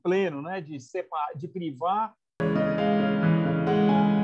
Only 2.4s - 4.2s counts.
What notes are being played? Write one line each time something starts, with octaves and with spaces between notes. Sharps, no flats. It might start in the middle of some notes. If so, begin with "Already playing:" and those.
Already playing: C#3 E3 G#3 C#5 D5
C#3 D#5
G#3 F5
C#3
E3
C#3
G#3 F#5
C#3 G#5